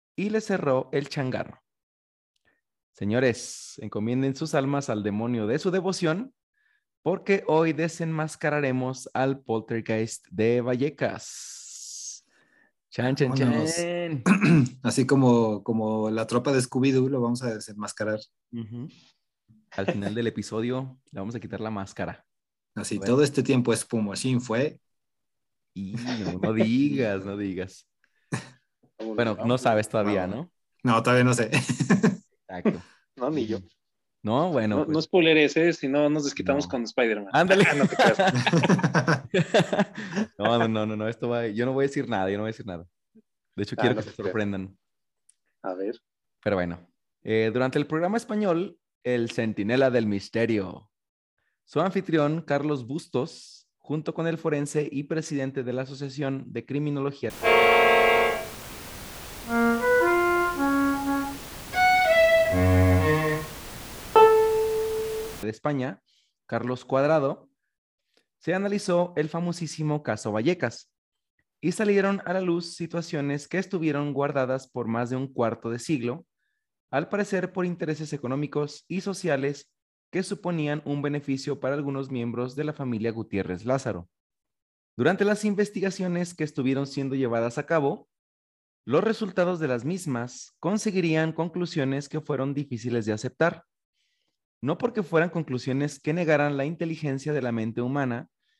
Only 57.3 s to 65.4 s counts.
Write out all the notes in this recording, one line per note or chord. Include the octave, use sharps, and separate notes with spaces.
A#2 C#3 F3 F#3 A3 A#3
A#3
B4
F4
C#4
C#4
F#5
E5
F#2
D#3
A4